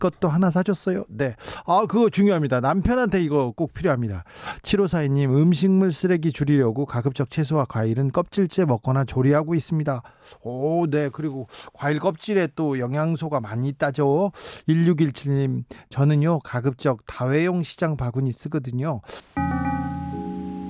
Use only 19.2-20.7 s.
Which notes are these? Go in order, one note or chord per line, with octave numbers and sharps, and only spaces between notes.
E2 C#3 F3 A#3 C#4 D4
C4
C#4
F#3 B3 E4 G#4